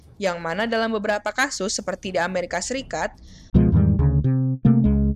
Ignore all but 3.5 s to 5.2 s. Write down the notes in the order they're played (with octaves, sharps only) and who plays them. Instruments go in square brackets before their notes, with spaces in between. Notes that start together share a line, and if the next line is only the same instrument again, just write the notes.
[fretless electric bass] C#2 B2 F3 G#3
E2 G#2 D#3 G3
D2 C#3
C3
C3 A3 A#3
C#2 G#3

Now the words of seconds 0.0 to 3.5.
yang mana dalam beberapa kasus seperti di Amerika Serikat,